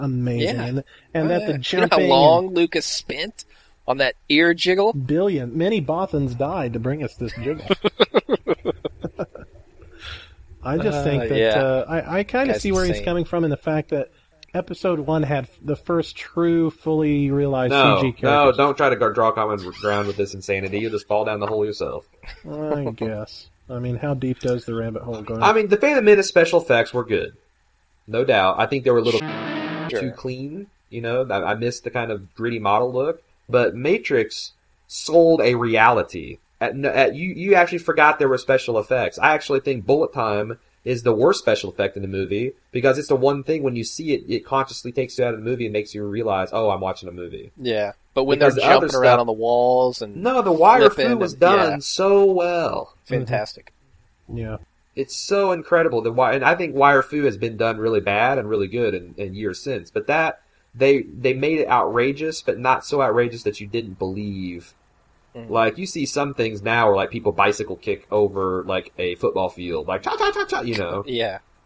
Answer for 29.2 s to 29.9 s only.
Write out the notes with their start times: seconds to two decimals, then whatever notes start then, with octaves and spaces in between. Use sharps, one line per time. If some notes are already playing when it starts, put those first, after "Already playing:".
Already playing: D#3
29.28 A2 E4
29.46 A2 D4
29.55 D#4
29.65 E3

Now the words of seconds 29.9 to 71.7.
Sure. too clean. You know, I, I missed the kind of gritty model look. But Matrix sold a reality. At, at, you, you actually forgot there were special effects. I actually think Bullet Time is the worst special effect in the movie because it's the one thing when you see it, it consciously takes you out of the movie and makes you realize, oh, I'm watching a movie. Yeah, but when Because they're the other jumping stuff- around on the walls and No, the wire Flipping fu was and- done yeah. so well. Mm-hmm. fantastic. Yeah. It's so incredible. The wi- and I think wire fu has been done really bad and really good in, in years since. But that they they made it outrageous, but not so outrageous that you didn't believe. Mhm. Like you see some things now where like people bicycle kick over like a football field, like cha cha cha cha. You know Yeah,